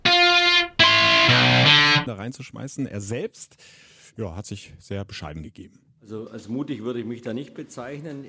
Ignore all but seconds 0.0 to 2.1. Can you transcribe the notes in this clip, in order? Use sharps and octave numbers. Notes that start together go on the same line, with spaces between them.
F4
E4 C6
B1
D3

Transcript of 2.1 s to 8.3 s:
da reinzuschmeißen. Er selbst ja, hat sich sehr bescheiden gegeben. Also als mutig würde ich mich da nicht bezeichnen.